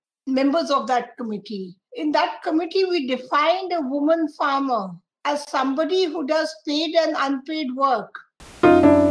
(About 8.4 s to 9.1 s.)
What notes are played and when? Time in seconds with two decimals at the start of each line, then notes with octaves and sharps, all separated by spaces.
8.63 F#2 D#4 F4
8.83 F#2 D4 E4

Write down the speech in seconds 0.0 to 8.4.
members of that committee. In that committee, we defined a woman farmer as somebody who does paid and unpaid work